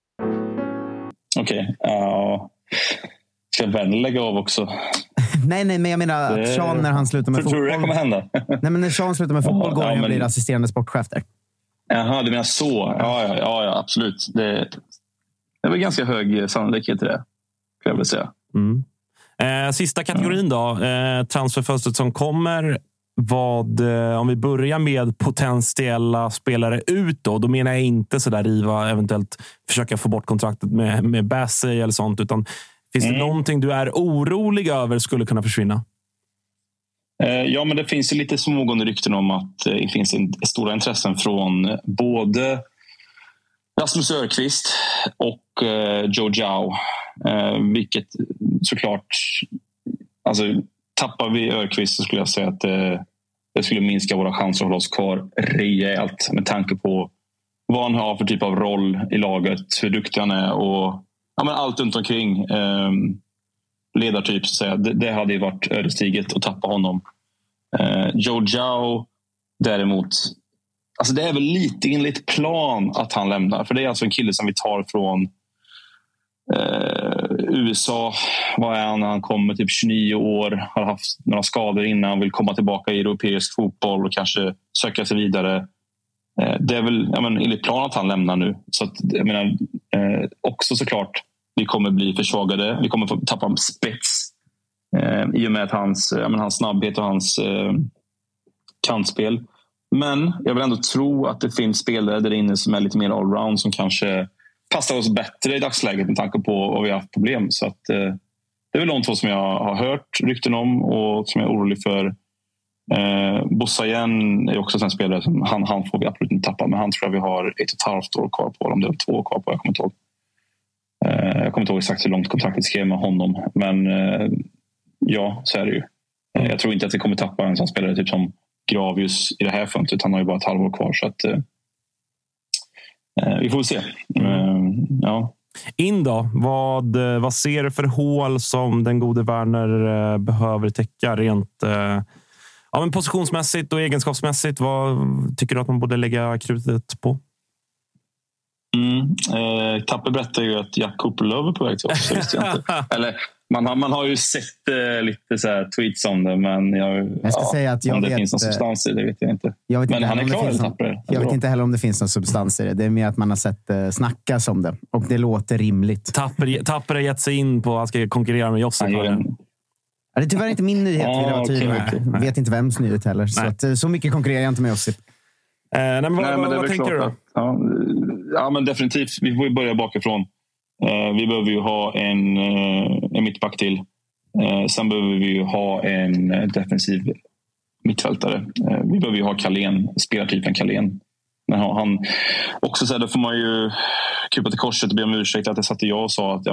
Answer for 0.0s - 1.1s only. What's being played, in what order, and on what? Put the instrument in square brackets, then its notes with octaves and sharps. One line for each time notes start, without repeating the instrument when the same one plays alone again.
[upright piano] A2 F#3 B3 [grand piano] A3
[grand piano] C#4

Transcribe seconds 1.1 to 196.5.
Okej. ja. Ska Werner lägga av också? nej, nej, men jag menar Det- att Sean när han slutar med Tror tror du det fotboll. kommer hända? Nej, men när Sean slutar med fotboll går Ja, han och men- blir assisterande sportchef där. Jaha, du menar så. Ja, ja, ja, ja absolut. Det, det är väl ganska hög sannolikhet till det. Kan jag väl säga. Mm. Eh, sista kategorin då. Eh, transferfönstret som kommer. Vad, eh, om vi börjar med potentiella spelare ut då. Då menar jag inte så där riva, eventuellt försöka få bort kontraktet med, med Bassey eller sånt. Utan finns det någonting du är orolig över skulle kunna försvinna? Eh, Ja, men det finns ju lite smågående rykten om att eh, det finns en, stora intressen från både Rasmus Örqvist och eh, Joe Zhao. Eh, vilket såklart... Alltså, tappar vi Örqvist så skulle jag säga att eh, det skulle minska våra chanser att hålla oss kvar rejält med tanke på vad han har för typ av roll i laget, hur duktig han är och ja, men allt runt omkring. Eh, ledartyp, så att säga. Det, det hade ju varit ödesdigert att tappa honom. Eh, Joe Zhao däremot. Alltså det är väl lite enligt plan att han lämnar. För det är alltså en kille som vi tar från eh, USA. Vad är han när han kommer? Typ 29 år. Har haft några skador innan. Vill komma tillbaka i europeisk fotboll och kanske söka sig vidare. Eh, det är väl ja, men, enligt plan att han lämnar nu. Så att, jag menar, eh, också såklart vi kommer bli försvagade. Vi kommer få tappa spets eh, i och med att hans, ja, men, hans snabbhet och hans eh, kantspel. Men jag vill ändå tro att det finns spelare där inne som är lite mer allround som kanske passar oss bättre i dagsläget med tanke på vad vi har haft problem. Så att, eh, det är väl de två som jag har hört rykten om och som jag är orolig för. Eh, Bossa igen är också en spelare som han, han får vi absolut inte tappa. Men han tror jag vi har ett och ett halvt år kvar på. Om det är två år kvar på. Jag kommer inte ihåg. Eh, jag kommer inte ihåg exakt hur långt kontraktet skrev med honom. Men eh, ja, så är det ju. Eh, jag tror inte att vi kommer tappa en sån spelare typ som Gravius i det här fönstret. Han har ju bara ett halvår kvar. Så att, eh, vi får se. Eh, ja. In då. Vad, eh, vad ser du för hål som den gode Werner eh, behöver täcka rent eh, ja, men positionsmässigt och egenskapsmässigt? Vad tycker du att man borde lägga krutet på? Mm. Eh, Tapper berättade ju att Jack Cooperlove är på väg till oss. Eller, man, har, man har ju sett eh, lite så här tweets om det, men jag, Jag ska ja, säga att jag om det vet, finns någon eh, substans i det vet jag inte. Jag vet men inte han är heller om klar, det finns eller någon- Tapper? Jag vet inte heller om det finns någon substans i det. Det är mer att man har sett eh, snackas om det och det låter rimligt. Tapper, Tapper har gett sig in på att han ska konkurrera med Josip. Ja, det är tyvärr inte min nyhet, vill jag vara Ah, tydlig med. Jag vet inte vems nyhet heller. Så, att, eh, så mycket konkurrerar jag inte med Josip. Eh, nej, men vad, Nej, men vad, det vad tänker du då? att- Ja, ja, men definitivt. Vi får ju börja bakifrån. Eh, vi behöver ju ha en, eh, en mittback till. Eh, sen behöver vi ju ha en eh, defensiv mittfältare. Eh, vi behöver ju ha Kalén, spelartypen Kalén. Men han också så här, då får man ju krypa till korset och be om ursäkt att jag satt jag och sa att ja,